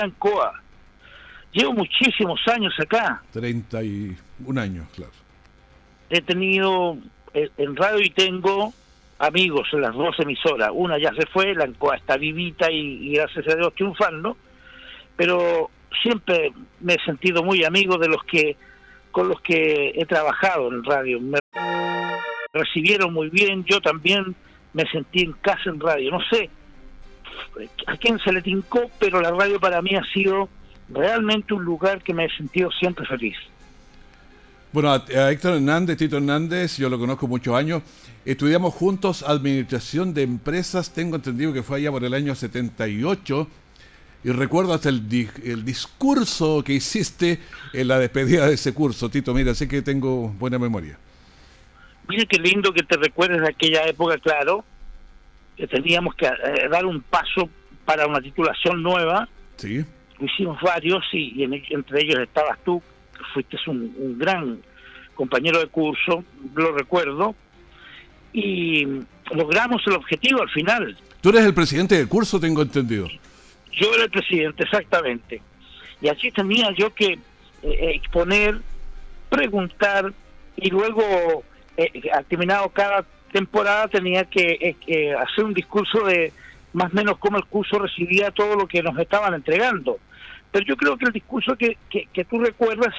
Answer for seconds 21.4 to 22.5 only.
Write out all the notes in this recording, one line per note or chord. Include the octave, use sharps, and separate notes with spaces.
F3 A#4 D5 G#5 A#5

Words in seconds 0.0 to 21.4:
a ANCOA. Llevo muchísimos años acá. 31 años, claro. He tenido eh, en radio y tengo amigos en las dos emisoras. Una ya se fue, la ANCOA está vivita y, y gracias a Dios triunfando. Pero siempre me he sentido muy amigo de los que con los que he trabajado en radio. Me